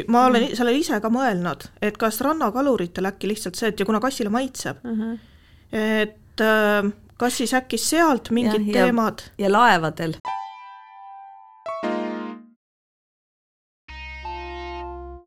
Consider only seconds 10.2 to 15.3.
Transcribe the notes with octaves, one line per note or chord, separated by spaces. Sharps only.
G5 A5 B5
E5 C#6
G#3 A#3 D#4 F4 D#5
C2 D#4
F4 A5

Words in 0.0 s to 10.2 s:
ma olen mm. sellele ise ka mõelnud, et kas rannakaluritel äkki lihtsalt see, et ja kuna kassile maitseb, et äh, kas siis äkki sealt mingid Ja- ja- teemad, ja laevadel,